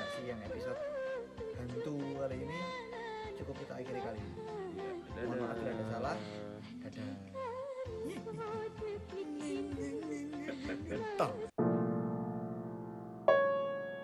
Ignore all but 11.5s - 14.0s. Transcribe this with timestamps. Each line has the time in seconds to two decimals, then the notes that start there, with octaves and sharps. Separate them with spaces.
11.58 C2 A#2 F3 A3 D4
13.28 C#5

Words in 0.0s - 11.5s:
sih yang episode hantu kali ini cukup kita akhiri kali ini. Ya, Mohon maaf bila ada dadah. salah. dadah. Tang